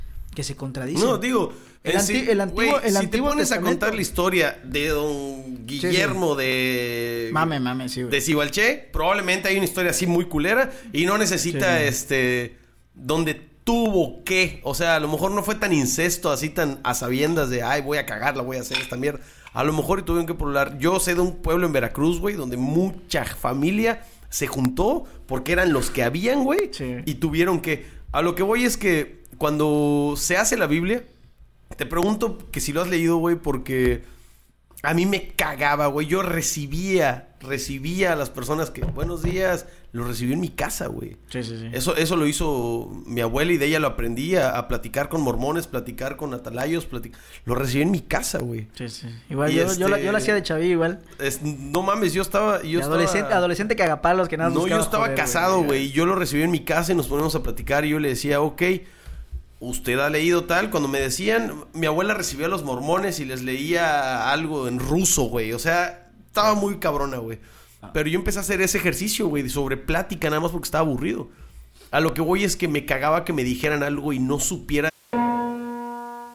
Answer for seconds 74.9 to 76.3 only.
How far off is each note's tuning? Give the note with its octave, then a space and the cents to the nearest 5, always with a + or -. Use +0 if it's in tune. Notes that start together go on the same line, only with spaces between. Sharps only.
A#3 +45